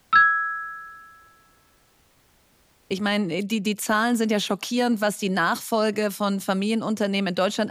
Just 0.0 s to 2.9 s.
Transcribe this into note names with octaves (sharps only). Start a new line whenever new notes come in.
E6 G#6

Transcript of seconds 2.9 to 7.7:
Ich meine, die, die Zahlen sind ja schockierend, was die Nachfolge von Familienunternehmen in Deutschland